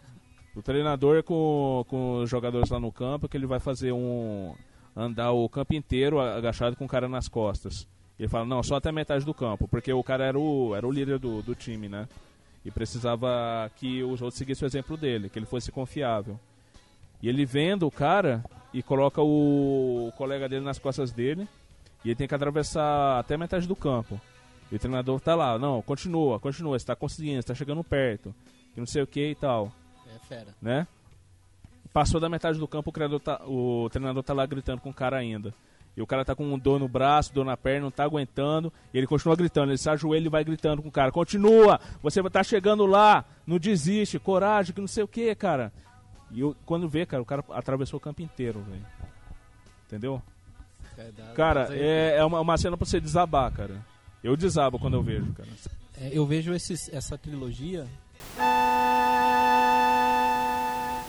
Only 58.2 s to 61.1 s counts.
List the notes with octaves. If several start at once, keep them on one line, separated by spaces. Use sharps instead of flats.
B3 A5